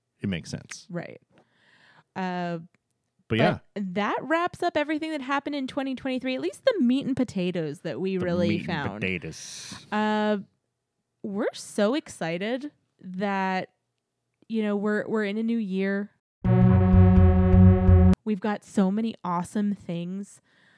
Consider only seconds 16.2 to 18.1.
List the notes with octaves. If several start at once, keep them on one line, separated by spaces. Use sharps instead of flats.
A#2 F#3
G#2
F#2
F#3
F#2
F2
F#2
F2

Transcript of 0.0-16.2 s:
it makes sense. Right. Uh, But yeah, that wraps up everything that happened in 2023, at least the meat and potatoes that we the really meat and found. potatoes. Uh, we're so excited that you know we're we're in a new year.